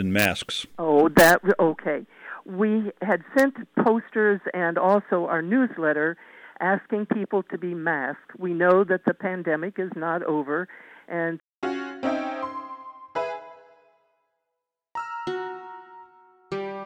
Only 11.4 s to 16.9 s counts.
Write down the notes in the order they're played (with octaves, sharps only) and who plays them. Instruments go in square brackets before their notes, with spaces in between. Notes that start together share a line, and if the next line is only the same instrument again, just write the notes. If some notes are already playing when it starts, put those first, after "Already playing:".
[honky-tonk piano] C#4 F4 F#4
C4 C#4 D#4 E5 G5
C6
G#4 B4 E5
[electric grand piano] A#5 E6 F6
[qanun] F#4
[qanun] G3 [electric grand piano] G4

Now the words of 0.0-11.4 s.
and masks? Oh, that okay. We had sent posters and also our newsletter asking people to be masked. We know that the pandemic is not over, and